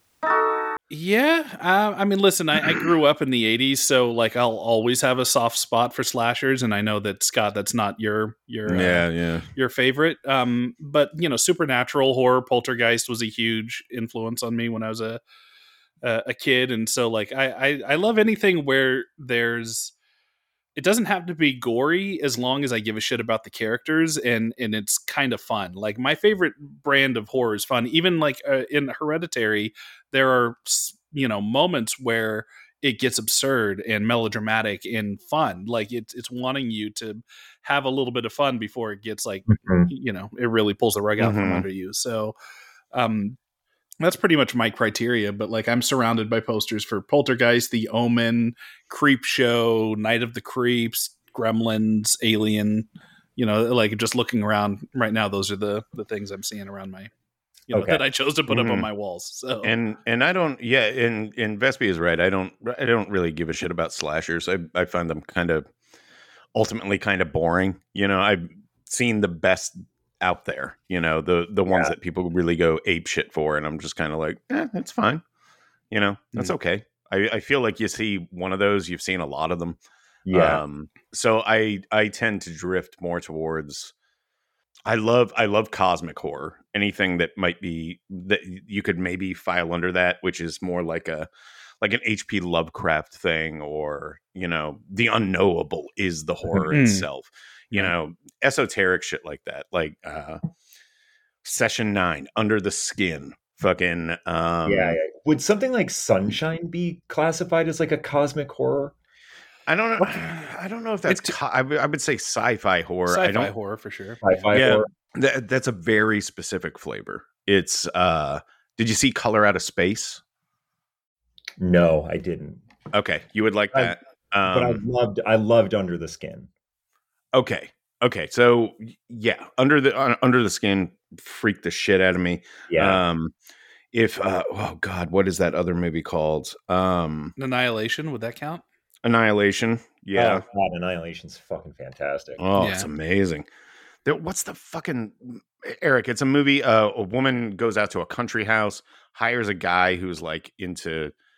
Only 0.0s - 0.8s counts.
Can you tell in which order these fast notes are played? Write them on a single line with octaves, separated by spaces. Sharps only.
D#4 A4 F#4